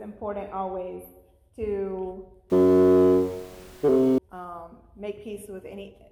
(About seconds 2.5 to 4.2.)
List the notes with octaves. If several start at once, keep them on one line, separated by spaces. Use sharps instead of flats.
F#2
D3
C3